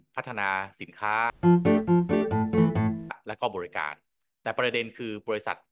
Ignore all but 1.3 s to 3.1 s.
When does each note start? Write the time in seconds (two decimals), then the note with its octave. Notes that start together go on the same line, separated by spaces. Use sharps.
1.43 F3
1.65 A3 D4 G4
1.87 F3
2.09 A3 D4 G4
2.31 A2
2.53 E3 A3
2.75 A2